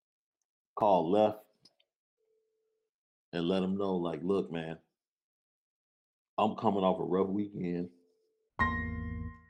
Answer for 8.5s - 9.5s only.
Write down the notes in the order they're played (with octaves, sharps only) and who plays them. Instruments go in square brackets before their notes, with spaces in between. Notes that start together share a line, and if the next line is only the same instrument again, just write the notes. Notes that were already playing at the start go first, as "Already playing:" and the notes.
[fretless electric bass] G#1 E2 A#3 [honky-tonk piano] C6 A#6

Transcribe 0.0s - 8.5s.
call left and let him know, like, look, man, I'm coming off a rough weekend.